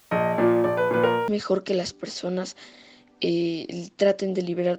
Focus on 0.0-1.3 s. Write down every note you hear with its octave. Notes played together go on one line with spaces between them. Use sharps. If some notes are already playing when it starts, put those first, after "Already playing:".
A#1 D#5
A#2 F3 D5
A#1 D5
B4
A#2 F3 B4
A#4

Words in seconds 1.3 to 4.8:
mejor que las personas eh, traten de liberar